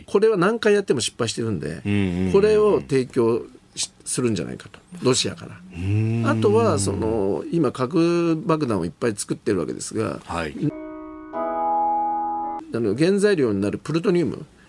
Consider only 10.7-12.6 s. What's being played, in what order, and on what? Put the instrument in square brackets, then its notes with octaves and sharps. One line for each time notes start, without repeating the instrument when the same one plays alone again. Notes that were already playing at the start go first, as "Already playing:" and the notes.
Already playing: [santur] D#4 F#4 B4
G#3 B3 E4 G#4
D4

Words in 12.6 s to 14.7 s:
あの原材料になるプルトニウム